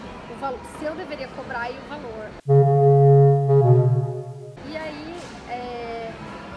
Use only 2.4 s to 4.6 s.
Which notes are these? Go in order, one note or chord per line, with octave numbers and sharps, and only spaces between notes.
C#3
C#3
C#3
B2